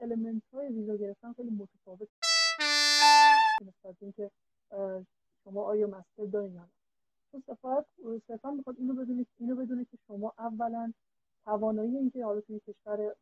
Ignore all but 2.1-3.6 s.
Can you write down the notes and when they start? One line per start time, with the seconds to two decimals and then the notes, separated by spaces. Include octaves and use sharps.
2.23 E5
2.60 D4
2.99 A5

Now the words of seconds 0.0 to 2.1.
المنت های ویزا گرفتن خیلی متفاوت